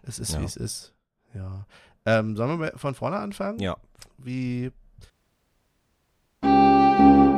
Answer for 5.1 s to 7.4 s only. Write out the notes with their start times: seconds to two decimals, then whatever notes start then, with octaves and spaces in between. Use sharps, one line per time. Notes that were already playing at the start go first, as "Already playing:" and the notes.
6.43 C#2 G4
6.98 C#2